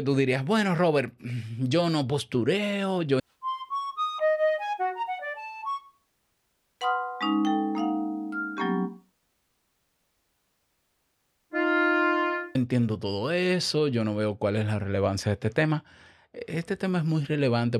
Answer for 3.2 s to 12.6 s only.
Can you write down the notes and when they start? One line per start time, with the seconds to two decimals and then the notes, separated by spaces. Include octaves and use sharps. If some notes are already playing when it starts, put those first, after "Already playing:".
3.44 C6
3.71 C#6
3.96 D#6
4.19 D#5
4.38 D#5
4.60 G#5
4.79 F#4
4.95 A#5
5.07 F#5
5.21 D5
5.36 A5
5.64 C#6
6.81 B4 F#5 B5 C6 D#6 F6
7.21 G#3 C#4 D#4
7.45 A4 G5
7.75 A#3 D#4 F5 F#5
8.32 F6
8.57 F#3 G3 A#3 B3 C#4 G4
11.54 D#4 F4